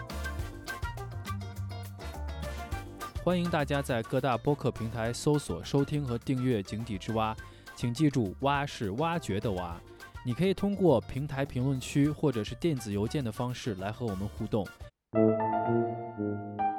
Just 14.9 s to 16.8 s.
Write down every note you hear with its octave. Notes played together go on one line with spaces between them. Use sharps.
A2 E5
E5
A5
F5
A#2 F5
G#2
G5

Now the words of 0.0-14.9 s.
欢迎大家在各大播客平台搜索、收听和订阅《井底之蛙》，请记住“蛙”是挖掘的“蛙”。你可以通过平台评论区或者是电子邮件的方式来和我们互动。